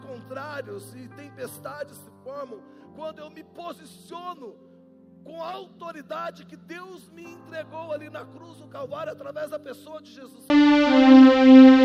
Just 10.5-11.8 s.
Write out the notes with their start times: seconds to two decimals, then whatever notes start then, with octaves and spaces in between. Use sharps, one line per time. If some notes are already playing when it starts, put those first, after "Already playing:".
Already playing: D4
10.85 C4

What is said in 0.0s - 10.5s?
contrários e tempestades se formam quando eu me posiciono com a autoridade que Deus me entregou ali na cruz do Calvário através da pessoa de Jesus